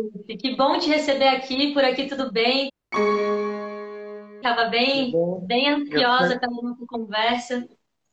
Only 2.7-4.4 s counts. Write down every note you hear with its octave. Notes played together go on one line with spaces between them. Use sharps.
G#3 C#6 C#7